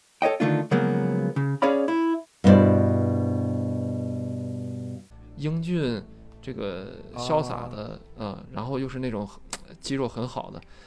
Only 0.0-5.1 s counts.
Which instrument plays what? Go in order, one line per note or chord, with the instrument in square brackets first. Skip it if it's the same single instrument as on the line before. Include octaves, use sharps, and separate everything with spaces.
[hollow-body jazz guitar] A4 C#5 D#5 G5
D3 D#3 A3 D4 F4
C#3 F3 F#3 G#3 A#3 B3
C#3
C#4 G#4 C#5 D5 F5 B5
E4
[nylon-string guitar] G2 B2 D#4 E4 C5 D5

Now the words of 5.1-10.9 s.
英俊，这个潇洒的，嗯，然后又是那种呃肌肉很好的，